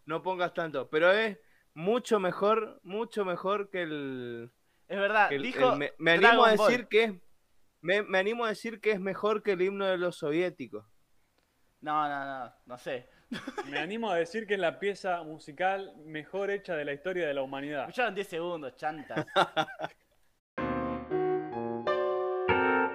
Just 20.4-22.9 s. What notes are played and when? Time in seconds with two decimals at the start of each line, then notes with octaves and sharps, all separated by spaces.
20.58 D#2 B2 C4
21.11 D#3 F#4
21.52 A#2 G#5
21.87 F#4 C5 D5
22.49 C4 A4 A#4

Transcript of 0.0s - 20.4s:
No pongas tanto. Pero es mucho mejor, mucho mejor que el. Es verdad, que el- dijo. el- me, me animo a Ball. decir que es. Me, me animo a decir que es mejor que el himno de los soviéticos. No, no, no, no sé. Me animo a decir que es la pieza musical mejor hecha de la historia de la humanidad. Escucharon 10 segundos, chantas.